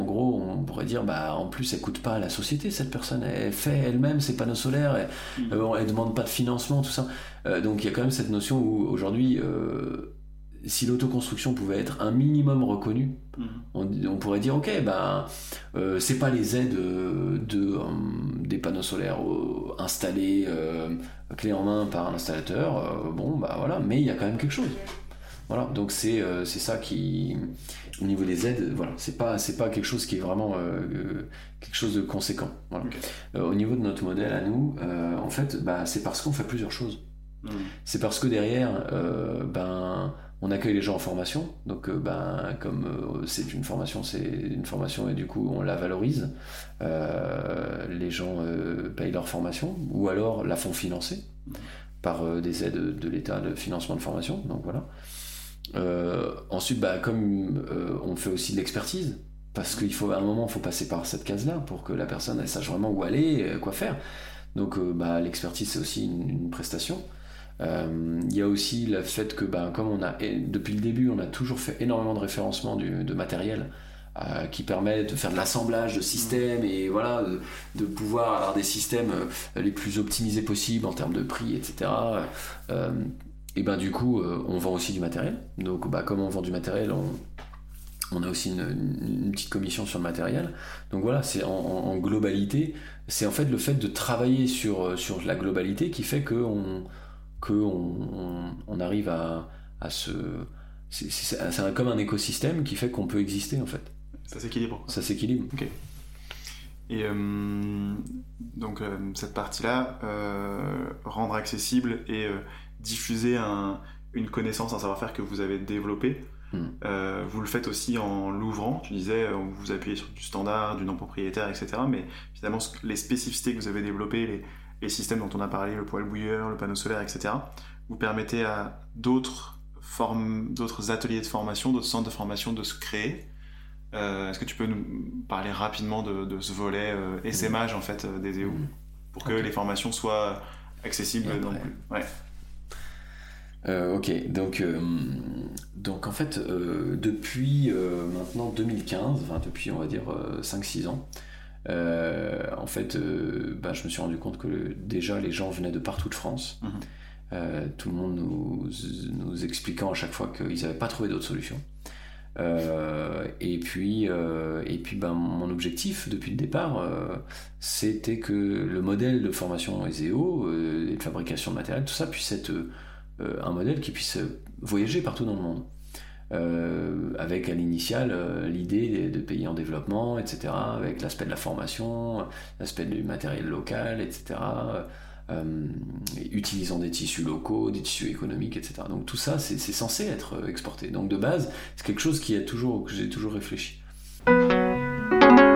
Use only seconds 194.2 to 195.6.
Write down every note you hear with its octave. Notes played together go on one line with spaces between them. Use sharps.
F3 B3 B4
F#3
C#3
A3
F#4
G#3 C#4 G#4
B3
C#4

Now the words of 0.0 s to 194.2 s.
En gros, on pourrait dire, bah, en plus, elle coûte pas à la société. Cette personne, elle fait elle-même ses panneaux solaires. Elle, Mhm. euh, elle demande pas de financement, tout ça. Euh, donc, il y a quand même cette notion où aujourd'hui, euh, si l'autoconstruction pouvait être un minimum reconnue, mhm. on, on pourrait dire ok euh, c'est pas les aides de des panneaux solaires installés clé en main par un installateur bon bah voilà mais il y a quand même quelque chose Voilà, donc c'est c'est ça qui, au niveau des aides, voilà, c'est pas pas quelque chose qui est vraiment quelque chose de conséquent. Voilà. au niveau de notre modèle à nous, en fait, bah, c'est parce qu'on fait plusieurs choses. Hmm. C'est parce que derrière, ben on accueille les gens en formation, donc euh, ben comme euh, c'est une formation, c'est une formation et du coup on la valorise. Euh, les gens payent leur formation ou alors la font financer par des aides de l'État de financement de formation. Donc voilà. Ensuite, bah, comme on fait aussi de l'expertise, parce qu'il faut à un moment, il faut passer par cette case-là pour que la personne sache vraiment où aller, quoi faire. Donc bah, l'expertise c'est aussi une prestation. Euh, il y a aussi le fait que, ben, comme on a, depuis le début, on a toujours fait énormément de référencement de matériel. Euh, qui permet de faire de l'assemblage de systèmes et voilà de, pouvoir avoir des systèmes euh, les plus optimisés possibles en termes de prix etc et ben du coup on vend aussi du matériel donc bah, comme on vend du matériel on, a aussi une, petite commission sur le matériel. Donc voilà, c'est en, globalité, c'est en fait le fait de travailler sur, sur la globalité qui fait qu'on qu'on on, arrive à, à se. C'est comme un écosystème qui fait qu'on peut exister en fait. Ça s'équilibre. Ça s'équilibre. Ok. Et euh, donc euh, cette partie-là, euh, rendre accessible et diffuser un, une connaissance, un savoir-faire que vous avez développé, hmm. vous le faites aussi en l'ouvrant. Tu disais, vous vous appuyez sur du standard, du non propriétaire, etc. Mais finalement, les spécificités que vous avez développées, les, les systèmes dont on a parlé, le poêle bouilleur, le panneau solaire, etc., vous permettez à d'autres formes, d'autres ateliers de formation, d'autres centres de formation de se créer. Euh, est-ce que tu peux nous parler rapidement de, ce volet euh, SMH en fait euh, des EO mm. pour que les formations soient accessibles ouais. Ok, donc, donc en fait, depuis maintenant 2015, enfin depuis on va dire 5-6 ans, euh, en fait, euh, bah, je me suis rendu compte que déjà les gens venaient de partout de France. Mhm. Euh, tout le monde nous, nous, expliquant à chaque fois qu'ils n'avaient pas trouvé d'autre solution. et puis, et puis ben, mon objectif depuis le départ, c'était que le modèle de formation ESEO et de fabrication de matériel, tout ça puisse être un modèle qui puisse voyager partout dans le monde. Euh, avec à l'initial euh, l'idée de, pays en développement, etc., avec l'aspect de la formation, l'aspect du matériel local, etc., euh, utilisant des tissus locaux, des tissus économiques, etc. Donc tout ça, c'est censé être exporté. Donc de base, c'est quelque chose qui a toujours, que j'ai toujours réfléchi.